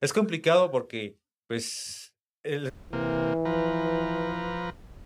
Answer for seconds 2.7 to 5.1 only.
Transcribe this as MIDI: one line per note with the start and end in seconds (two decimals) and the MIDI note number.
2.93 3.34 48
2.93 4.69 52
2.93 3.34 58
3.45 4.70 53
3.45 4.70 71
3.45 4.70 82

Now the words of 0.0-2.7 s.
es complicado porque, pues, le